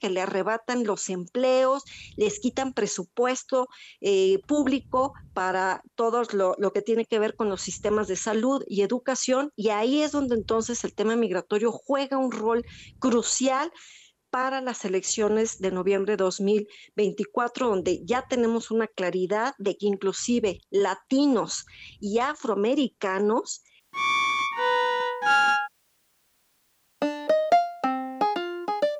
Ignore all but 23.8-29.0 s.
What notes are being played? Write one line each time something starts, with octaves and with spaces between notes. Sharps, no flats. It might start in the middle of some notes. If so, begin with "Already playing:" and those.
C#6 D6
B4 A#5
G#5 F6
D4
D#5
F5
C4
G#4
F4
G#4
D5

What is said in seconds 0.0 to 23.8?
que le arrebatan los empleos, les quitan presupuesto eh, público para todo lo, lo, que tiene que ver con los sistemas de salud y educación. Y ahí es donde entonces el tema migratorio juega un rol crucial para las elecciones de noviembre de 2024, donde ya tenemos una claridad de que inclusive latinos y afroamericanos